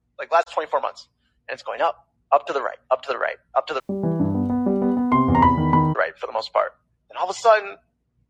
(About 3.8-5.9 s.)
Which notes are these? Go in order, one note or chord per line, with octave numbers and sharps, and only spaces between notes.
G3
E3
G2
B3
B3
G3
B3
B3
C3 C6
E2
A#5
E2 B5
D#3
D#3 B5